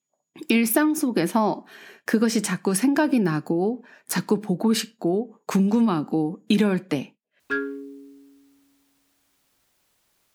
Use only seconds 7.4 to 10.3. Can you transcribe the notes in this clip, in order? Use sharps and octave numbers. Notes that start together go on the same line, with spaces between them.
C#4 G#4 F6 G6 G#6